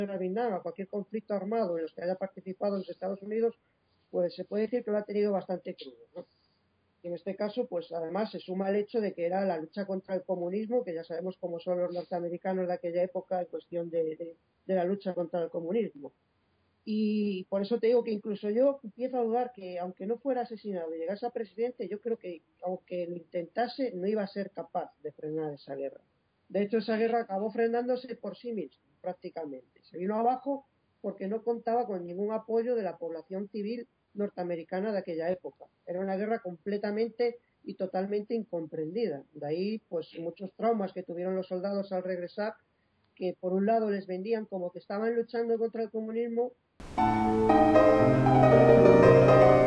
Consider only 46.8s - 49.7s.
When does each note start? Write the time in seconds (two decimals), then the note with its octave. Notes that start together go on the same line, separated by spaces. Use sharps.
46.97 A2 F#5 A5
47.24 A4
47.49 D#4 D#5 G5
47.74 A3 C5 D#5
48.00 C3
48.26 C3 G5
48.34 F#5
48.43 D#5
48.51 A#3 A#4 D5
48.69 A#4 D5
48.77 F#3
48.85 A#4 D5
49.02 C3 C5 D#5
49.22 D5
49.28 G4 C5 D#5
49.41 D5 F#5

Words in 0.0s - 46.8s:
guerra Vietnam, a cualquier conflicto armado en los que haya participado en los Estados Unidos, pues se puede decir que lo ha tenido bastante crudo. Y en este caso, pues además se suma el hecho de que era la lucha contra el comunismo, que ya sabemos cómo son los norteamericanos de aquella época en cuestión de, de la lucha contra el comunismo. Y por eso te digo que incluso yo empiezo a dudar que, aunque no fuera asesinado y llegase a presidente, yo creo que, aunque lo intentase, no iba a ser capaz de frenar esa guerra. De hecho, esa guerra acabó frenándose por sí misma, prácticamente. Se vino abajo porque no contaba con ningún apoyo de la población civil norteamericana de aquella época. Era una guerra completamente y totalmente incomprendida. De ahí, pues, muchos traumas que tuvieron los soldados al regresar, que por un lado les vendían como que estaban luchando contra el comunismo,